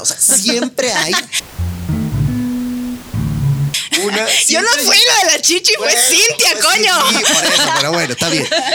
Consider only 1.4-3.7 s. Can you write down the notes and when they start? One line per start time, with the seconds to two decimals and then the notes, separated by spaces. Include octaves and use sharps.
1.59 F2
1.89 D#3 A3
2.12 B1 A2 D3
2.28 B3
3.14 A1 D2
3.43 D2 C#3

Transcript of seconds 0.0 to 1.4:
O sea, siempre hay